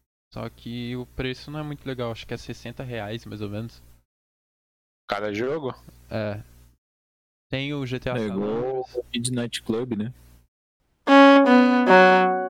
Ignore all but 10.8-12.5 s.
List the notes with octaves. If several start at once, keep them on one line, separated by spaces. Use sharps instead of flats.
C#4
B3
F#3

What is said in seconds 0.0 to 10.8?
Só que o preço não é muito legal, acho que é 60 reais mais ou menos. Cada jogo. É. Tem o GTA É San Midnight Club, né?